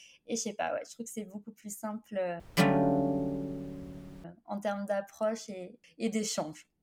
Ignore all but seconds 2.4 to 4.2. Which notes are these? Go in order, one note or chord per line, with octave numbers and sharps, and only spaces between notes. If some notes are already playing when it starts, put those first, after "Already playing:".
D3 F#3 G3 A3 C#4 F4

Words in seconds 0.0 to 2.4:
et je sais pas, ouais, je trouve que c'est beaucoup plus simple